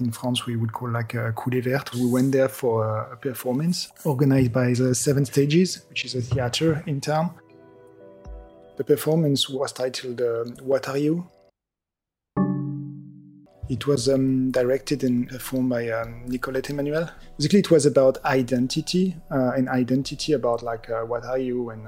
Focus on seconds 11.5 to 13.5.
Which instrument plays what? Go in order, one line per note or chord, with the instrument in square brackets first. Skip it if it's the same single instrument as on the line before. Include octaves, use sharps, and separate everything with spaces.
[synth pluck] C#3 F#3 G3 D4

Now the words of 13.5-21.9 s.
It was um, directed and performed by um, Nicolette Emmanuel. Basically, it was about identity uh, and identity about like uh, what are you and